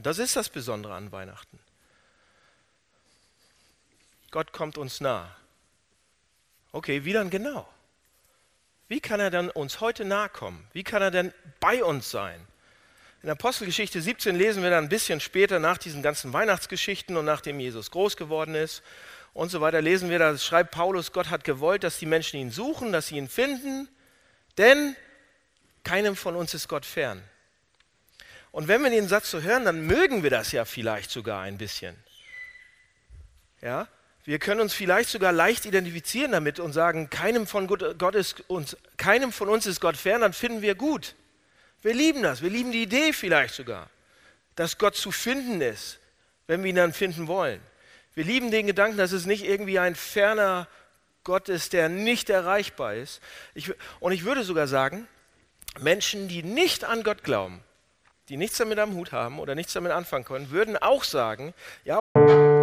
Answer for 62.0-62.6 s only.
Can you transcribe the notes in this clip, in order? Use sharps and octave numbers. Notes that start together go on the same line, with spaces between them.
D3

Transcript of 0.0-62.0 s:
Das ist das Besondere an Weihnachten. Gott kommt uns nah. Okay, wie dann genau? Wie kann er dann uns heute nahe kommen? Wie kann er denn bei uns sein? In Apostelgeschichte 17 lesen wir dann ein bisschen später nach diesen ganzen Weihnachtsgeschichten und nachdem Jesus groß geworden ist und so weiter, lesen wir, da schreibt Paulus, Gott hat gewollt, dass die Menschen ihn suchen, dass sie ihn finden, denn keinem von uns ist Gott fern. Und wenn wir den Satz so hören, dann mögen wir das ja vielleicht sogar ein bisschen. Ja? Wir können uns vielleicht sogar leicht identifizieren damit und sagen, keinem von, Gott ist uns, keinem von uns ist Gott fern, dann finden wir gut. Wir lieben das, wir lieben die Idee vielleicht sogar, dass Gott zu finden ist, wenn wir ihn dann finden wollen. Wir lieben den Gedanken, dass es nicht irgendwie ein ferner Gott ist, der nicht erreichbar ist. Ich, und ich würde sogar sagen, Menschen, die nicht an Gott glauben, die nichts damit am Hut haben oder nichts damit anfangen können, würden auch sagen, ja